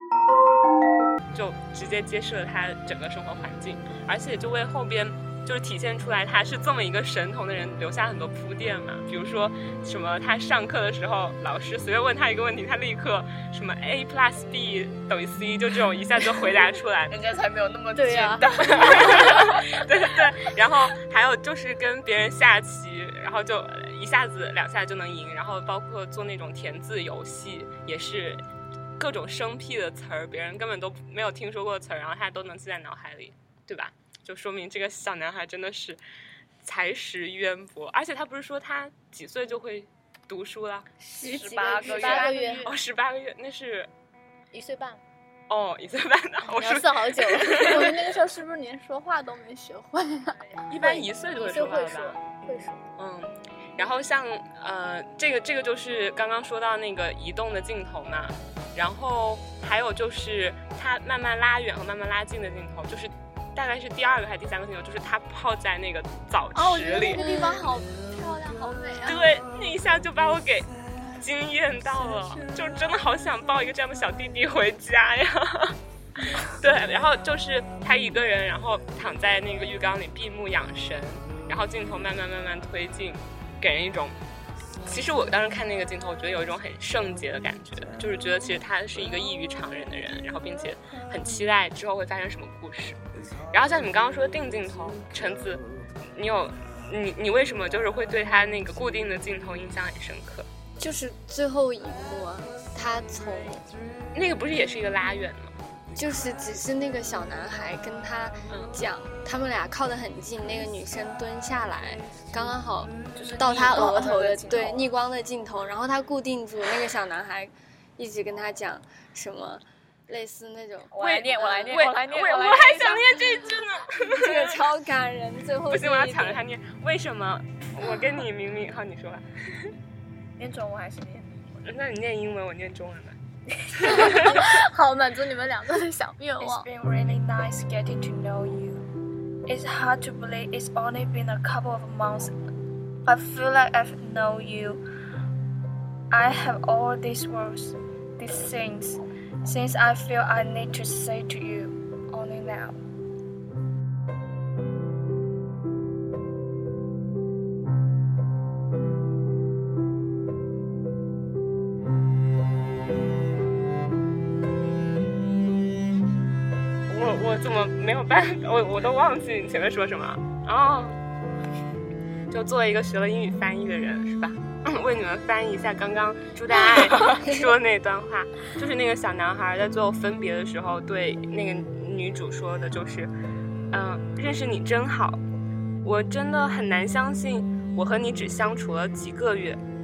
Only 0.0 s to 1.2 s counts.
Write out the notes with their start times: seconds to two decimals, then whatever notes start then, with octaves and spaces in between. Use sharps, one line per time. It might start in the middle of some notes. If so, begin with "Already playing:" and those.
Already playing: F4
0.12 A#5
0.28 C5 C6
0.46 A#5
0.63 D#4 G5
0.82 F5
0.99 A#4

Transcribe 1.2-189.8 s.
就直接揭示了他整个生活环境，而且就为后边就是体现出来他是这么一个神童的人，留下很多铺垫嘛。比如说 什么，他上课的时候，老师随便问他一个问题，他立刻什么 a plus b 等于 c，就这种一下就回答出来。人家才没有那么对呀简单。对对对，然后还有就是跟别人下棋，然后就一下子两下就能赢，然后包括做那种填字游戏，也是各种生僻的词儿，别人根本都没有听说过的词儿，然后他都能记在脑海里，对吧？就说明这个小男孩真的是才识渊博，而且他不是说他几岁就会读书了？十十八个十八个月月，哦，十八个月，那是一岁半，哦一岁半的，我你要说算好久。我们那个时候是不是连说话都没学会啊？一般一岁就会说说话了吧？，会说。嗯，然后像呃，这个这个就是刚刚说到那个移动的镜头嘛，然后还有就是他慢慢拉远和慢慢拉近的镜头，就是大概是第二个还是第三个镜头，就是他泡在那个澡池里，哦那个地方好漂亮，好美啊！对，那一下就把我给惊艳到了，就真的好想抱一个这样的小弟弟回家呀。对，然后就是他一个人，然后躺在那个浴缸里闭目养神，然后镜头慢慢慢慢推进，给人一种，其实我当时看那个镜头，我觉得有一种很圣洁的感觉，就是觉得其实他是一个异于常人的人，然后并且很期待之后会发生什么故事。然后像你们刚刚说的定镜头，橙子，你有你你为什么就是会对他那个固定的镜头印象很深刻？就是最后一幕啊，他从那个不是也是一个拉远吗？就是只是那个小男孩跟他讲，他们俩靠得很近，那个女生蹲下来，刚刚好就是到他额头的镜头对逆光的镜头，然后他固定住那个小男孩，一直跟他讲什么类似那种，我来念，我来念，我来念，我来一下还想念这一句呢。这个超感人，最后不行，我要抢着他念。为什么我跟你明明好？你说吧。念中文还是念英文那你念英文，我念中文吧。好满足你们两个的小愿？It's 望。been really nice getting to know you. It's hard to believe it's only been a couple of months. I feel like I've known you. I have all these words, these things, things I feel I need to say to you only now. 怎么没有办法？我我都忘记你前面说什么了哦。就作为一个学了英语翻译的人，是吧？为你们翻译一下刚刚朱大爱说那段话，就是那个小男孩在最后分别的时候对那个女主说的，就是，嗯、认识你真好，我真的很难相信我和你只相处了几个月，